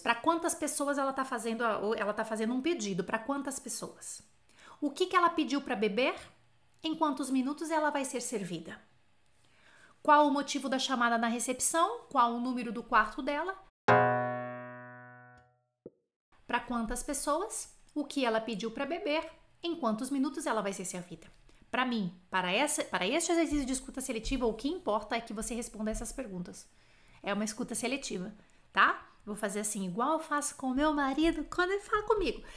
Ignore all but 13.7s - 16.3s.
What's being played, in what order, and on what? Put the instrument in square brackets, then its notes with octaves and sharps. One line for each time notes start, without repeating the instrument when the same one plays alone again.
[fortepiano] B2 [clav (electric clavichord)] G#4 C5 F5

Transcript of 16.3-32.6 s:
Para quantas pessoas? O que ela pediu para beber? Em quantos minutos ela vai ser servida? Para mim, para, essa, para este exercício de escuta seletiva, o que importa é que você responda essas perguntas. É uma escuta seletiva, tá? Vou fazer assim, igual eu faço com o meu marido quando ele fala comigo.